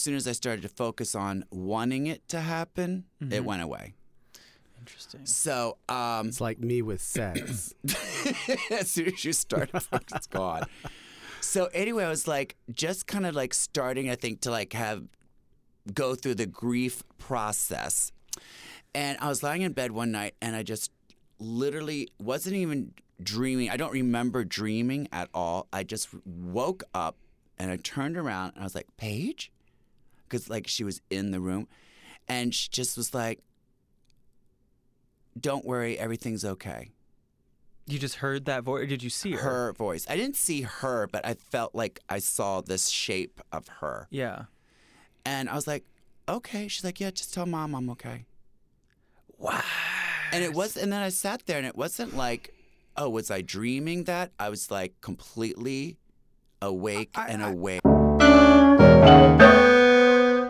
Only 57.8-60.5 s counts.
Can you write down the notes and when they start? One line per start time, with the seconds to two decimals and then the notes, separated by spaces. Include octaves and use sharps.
57.85 D2 A3
58.20 C#4 D4 E5 F#6
58.79 E1 A#4 C#5
59.03 D#2 C#3 A3 C#4 F#5 F#7
59.39 A3 B3 C5 C#5 G5 D#6 G6 A6